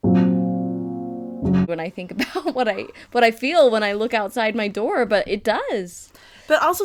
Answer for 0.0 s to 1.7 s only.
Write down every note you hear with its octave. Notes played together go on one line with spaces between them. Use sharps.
A#2 F#3 C4
F#1 F#3